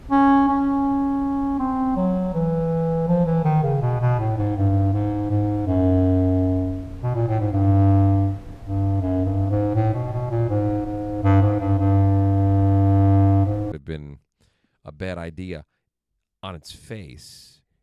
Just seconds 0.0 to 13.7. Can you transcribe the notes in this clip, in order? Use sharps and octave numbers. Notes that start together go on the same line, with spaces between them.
C#4
C#4
C4
F#3
E3
F3
E3
D#3
C#3
B2
B2
A2
G#2
G2
G#2
G#2
F#2
B2
A#2
A2
G#2
G2
G2
F#2
G2
G#2
A2
B2
B2
A#2
G#2
G#2
G2
G#2
G2
G2
G#2